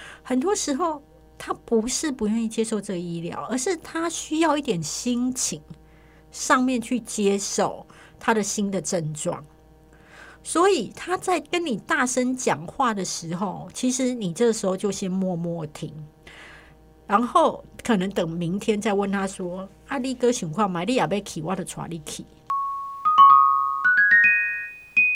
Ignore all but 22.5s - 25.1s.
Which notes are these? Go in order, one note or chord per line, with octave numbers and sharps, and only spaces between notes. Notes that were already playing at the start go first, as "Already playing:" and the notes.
Already playing: C#6
D#6
C#6
D#6
F#6
G#6
A#6
D#7
D#7